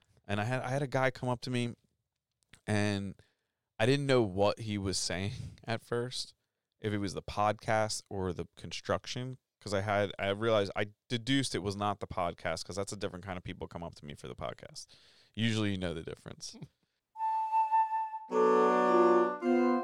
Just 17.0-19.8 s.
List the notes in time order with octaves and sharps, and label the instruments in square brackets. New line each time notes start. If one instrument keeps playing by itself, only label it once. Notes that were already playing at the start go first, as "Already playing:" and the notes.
[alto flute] A5
[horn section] F#3 B3 D4 [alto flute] A4
[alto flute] F4
[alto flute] B3 [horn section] F4 C5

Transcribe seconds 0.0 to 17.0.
And I had I had a guy come up to me and I didn't know what he was saying at first if it was the podcast or the construction because I had I realized I deduced it was not the podcast because that's a different kind of people come up to me for the podcast. Usually you know the difference.